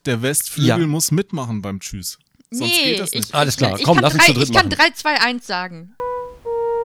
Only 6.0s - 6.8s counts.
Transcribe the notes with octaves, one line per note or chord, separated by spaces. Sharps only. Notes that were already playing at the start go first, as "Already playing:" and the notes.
Already playing: B4
A#4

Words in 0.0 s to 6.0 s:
Der Westflügel Ja. muss mitmachen beim Tschüss. Sonst nee, geht das nicht. Ich, Alles klar, ich komm, kann lass uns drei, zu dritt Ich kann machen. 3, 2, 1 sagen.